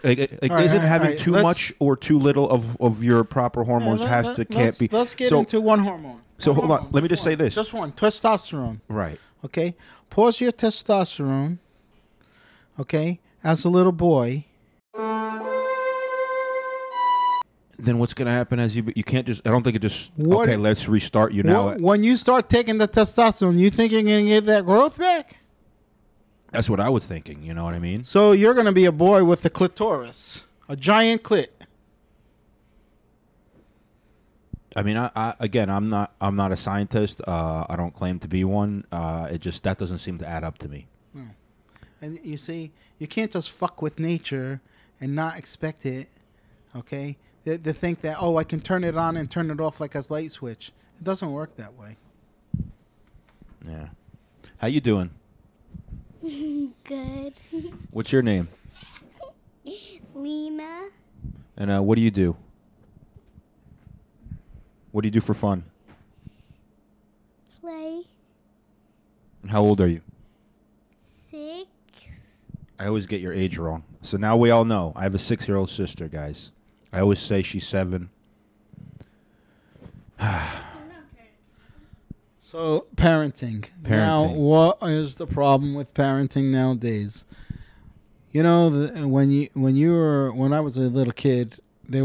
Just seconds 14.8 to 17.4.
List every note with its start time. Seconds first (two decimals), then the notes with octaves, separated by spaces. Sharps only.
14.96 A3
15.44 C5
16.11 C5
16.93 B5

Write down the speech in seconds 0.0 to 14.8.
like, like All right, isn't all right, having all right, too much or too little of, of your proper hormones Yeah, let- has let- to can't let's, be. Let's get so, into one hormone. So One hold on, let me just just say this. Just one, testosterone. Right. Okay, pause your testosterone. Okay, as a little boy.